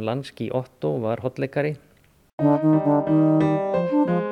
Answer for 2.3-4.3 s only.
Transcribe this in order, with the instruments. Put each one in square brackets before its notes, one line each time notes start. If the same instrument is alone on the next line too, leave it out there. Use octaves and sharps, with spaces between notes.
[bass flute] D3 [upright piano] D#4
[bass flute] D#3
[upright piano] G3
[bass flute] D3
[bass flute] D#3 [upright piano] G3
[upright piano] G3
[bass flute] F3 [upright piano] C5
[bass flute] D4
[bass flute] F3 [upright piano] G#3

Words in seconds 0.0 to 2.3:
Lanski Otto var hotleikari